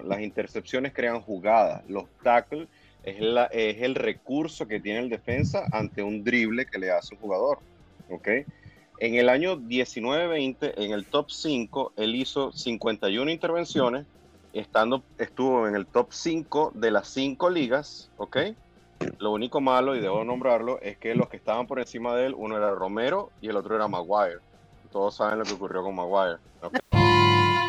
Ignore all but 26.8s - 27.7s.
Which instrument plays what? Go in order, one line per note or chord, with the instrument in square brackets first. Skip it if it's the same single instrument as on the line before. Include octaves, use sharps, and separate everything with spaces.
[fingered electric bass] G#2 D3 F#3 [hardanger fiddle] F4 B5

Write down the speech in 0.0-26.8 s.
Las intercepciones crean jugadas. Los tackles es, la, es el recurso que tiene el defensa ante un drible que le hace un jugador, ¿ok? En el año 19-20, en el top 5, él hizo 51 intervenciones, estando, estuvo en el top 5 de las 5 ligas, ¿ok? Lo único malo, y debo nombrarlo, es que los que estaban por encima de él, uno era Romero y el otro era Maguire. Todos saben lo que ocurrió con Maguire, ¿ok?